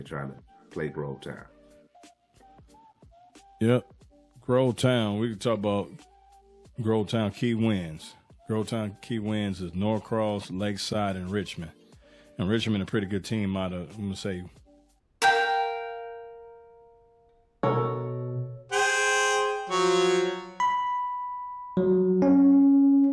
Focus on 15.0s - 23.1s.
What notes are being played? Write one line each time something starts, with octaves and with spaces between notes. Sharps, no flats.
A#4 F5 G5
B2 A4 A#4 C#5
G#4 C5 G5
F3 F#3 C#5
B5
F#3
C#4